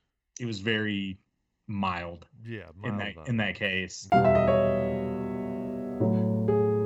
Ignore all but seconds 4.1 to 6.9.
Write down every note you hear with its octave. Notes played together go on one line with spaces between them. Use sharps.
E2 B2 G3 F5
E5
D#5
C#5
A2 F#3
G#4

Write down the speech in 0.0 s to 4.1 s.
It was very mild. yeah, in that violent. in that case.